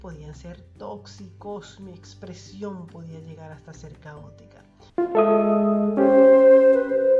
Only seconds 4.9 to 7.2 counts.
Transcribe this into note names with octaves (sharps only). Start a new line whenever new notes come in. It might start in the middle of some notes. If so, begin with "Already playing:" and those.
F4
G#3 A4 E5 D#6
C#4 G4 C5
B4
C5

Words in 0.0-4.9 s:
podían ser tóxicos, mi expresión podía llegar hasta ser caótica.